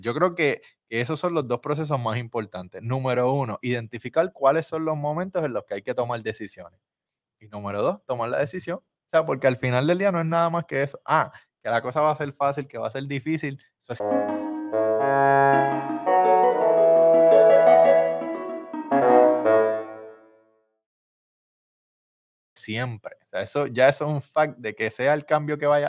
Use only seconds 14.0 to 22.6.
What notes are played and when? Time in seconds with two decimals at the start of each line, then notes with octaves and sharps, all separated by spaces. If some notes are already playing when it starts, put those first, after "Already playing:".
Already playing: G#2
14.11 C#4
14.28 D#4
14.73 A2
14.99 C#3
15.53 E4
15.72 D#4
15.89 D#4
16.07 F#3 B4
16.24 A4 C#5
16.43 B4
16.53 D#3
16.60 E3 A4
16.77 G#4
16.96 F#4
17.14 E4
17.31 A4 C#5
17.49 C#5 E5
17.67 D#5 F#5
17.84 C#5 E5
18.21 E4
18.35 F#4
18.49 E4
18.73 D#4
18.91 C#3 C#4
19.01 B2
19.10 D#4
19.45 A2